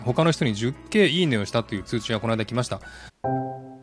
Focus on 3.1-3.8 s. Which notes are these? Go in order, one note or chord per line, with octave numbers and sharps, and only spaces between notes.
C3 G5